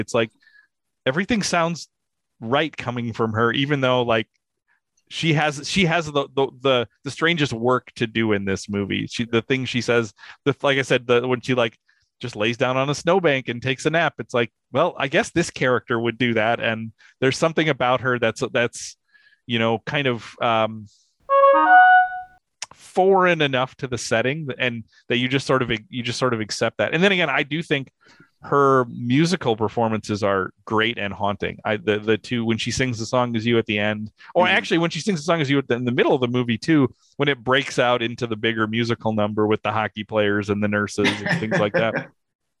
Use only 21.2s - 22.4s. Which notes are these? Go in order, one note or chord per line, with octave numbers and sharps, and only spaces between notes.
C#5
C#5
D#4
F#5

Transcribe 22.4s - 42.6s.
foreign enough to the setting, and that you just sort of you just sort of accept that. And then again, I do think her musical performances are great and haunting. I the the two when she sings the song as you at the end, or mm-hmm. actually when she sings the song as you the, in the middle of the movie too, when it breaks out into the bigger musical number with the hockey players and the nurses and things like that.